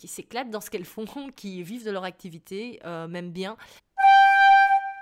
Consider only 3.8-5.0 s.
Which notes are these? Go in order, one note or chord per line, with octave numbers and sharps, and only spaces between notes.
G5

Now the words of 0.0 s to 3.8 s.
qui s'éclatent dans ce qu'elles font, qui vivent de leur activité, même bien.